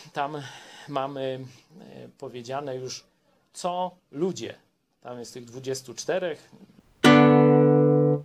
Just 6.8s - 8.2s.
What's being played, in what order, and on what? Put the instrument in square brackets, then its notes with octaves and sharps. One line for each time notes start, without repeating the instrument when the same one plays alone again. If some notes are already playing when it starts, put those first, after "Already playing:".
[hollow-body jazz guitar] D3 B3 D4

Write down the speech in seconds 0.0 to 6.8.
tam mamy e, powiedziane już, co ludzie. Tam jest tych 24.